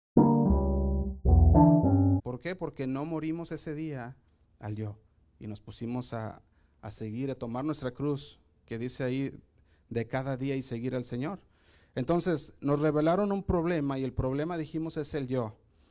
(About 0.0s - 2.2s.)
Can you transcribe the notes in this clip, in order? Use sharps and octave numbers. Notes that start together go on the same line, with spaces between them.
D3 G3 A#3
C#2 G3
B1 E2
D3 E3 D4
G2 C4 C#4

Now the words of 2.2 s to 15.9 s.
¿Por qué? Porque no morimos ese día al yo y nos pusimos a, a seguir, a tomar nuestra cruz, que dice ahí de cada día y seguir al Señor. Entonces nos revelaron un problema y el problema dijimos es el yo.